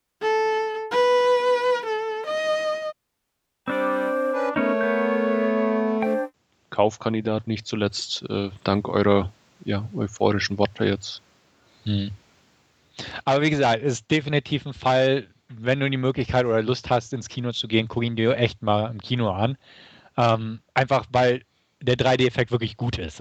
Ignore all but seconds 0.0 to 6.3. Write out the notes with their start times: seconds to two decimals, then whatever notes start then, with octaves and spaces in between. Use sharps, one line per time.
0.22 A4
0.91 B4
1.85 A4
2.26 D#5
3.68 G3 C4 D4 C5 D5
4.33 C#4 D4 B4
4.56 A3 B3 C#4 D#4 A#4 C#5
4.81 B3 G6
6.02 D4 C5 G5